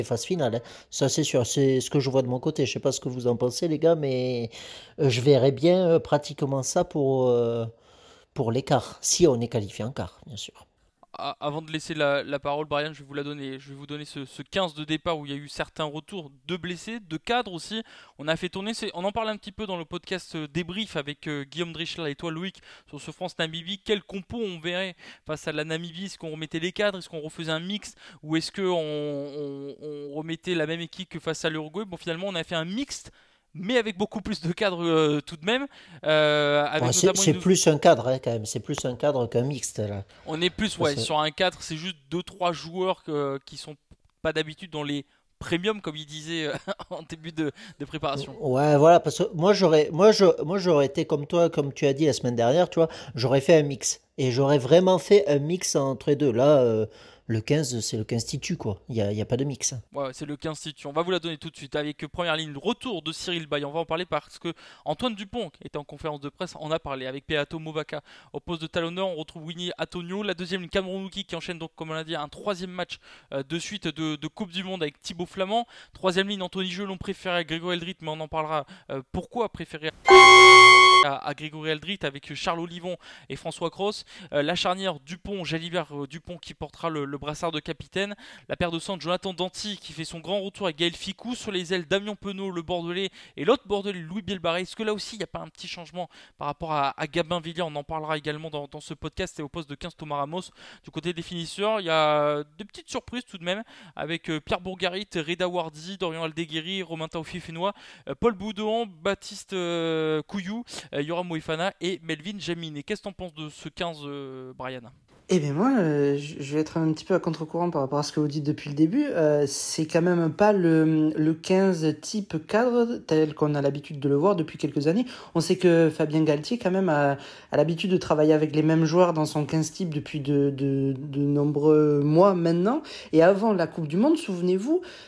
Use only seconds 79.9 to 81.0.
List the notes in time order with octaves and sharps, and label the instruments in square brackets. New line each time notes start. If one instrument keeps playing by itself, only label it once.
[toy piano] F#4 G5 [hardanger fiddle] C6 C#6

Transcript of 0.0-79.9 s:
phases finales. hein. Ça c'est sûr, c'est ce que je vois de mon côté. Je sais pas ce que vous en pensez les gars, mais euh, je verrais bien euh, pratiquement ça pour euh, pour l'écart, si on est qualifié en quart, bien sûr. Avant de laisser la, parole, Brian, je vais vous la donner. Je vais vous donner ce, ce 15 de départ où il y a eu certains retours de blessés, de cadres aussi. On a fait tourner, on en parle un petit peu dans le podcast euh, débrief avec euh, Guillaume Drichler et toi, Loïc, sur ce France-Namibie. Quel compo on verrait face à la Namibie? Est-ce qu'on remettait les cadres? Est-ce qu'on refaisait un mix? Ou est-ce qu'on on, on remettait la même équipe que face à l'Uruguay? Bon, finalement, on a fait un mixte. Mais avec beaucoup plus de cadres euh, tout de même. Euh, avec Ouais, c'est une- plus un cadre hein, quand même, c'est plus un cadre qu'un mixte là. on est plus ouais, sur un 4, c'est juste 2-3 joueurs que- qui sont pas d'habitude dans les premium, comme il disait euh, en début de, de préparation. Ouais, voilà, parce que moi j'aurais, moi je, moi j'aurais été comme toi, comme tu as dit la semaine dernière, tu vois, j'aurais fait un mix et j'aurais vraiment fait un mix entre les deux. Là, euh, le 15, c'est le 15 titu quoi. Il y a, a pas de mix. Ouais, c'est le 15 titu. On va vous la donner tout de suite avec première ligne, retour de Cyril Bay. On va en parler parce que Antoine Dupont qui était en conférence de presse, en a parlé avec Peato Movaka. Au poste de talonneur, on retrouve Winnie Antonio. La deuxième ligne, Cameron qui enchaîne donc, comme on l'a dit, un troisième match euh, de suite de, Coupe du Monde avec Thibaut Flamand. Troisième ligne, Anthony Gelon préféré à Grégory Eldrit, mais on en parlera euh, pourquoi préféré